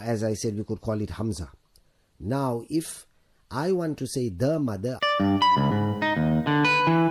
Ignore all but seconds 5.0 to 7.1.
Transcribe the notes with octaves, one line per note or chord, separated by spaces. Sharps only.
D5
G2
B5
C#2
G#2
D#4
D#2
D3
B4
E3